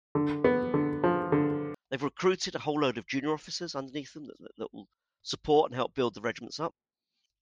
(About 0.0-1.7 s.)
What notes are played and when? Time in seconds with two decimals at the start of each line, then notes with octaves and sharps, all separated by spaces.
0.15 D3
0.44 B3
0.74 D3
1.04 F3
1.32 D3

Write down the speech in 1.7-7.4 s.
they've recruited a whole load of junior officers underneath them that, that, that will support and help build the regiments up.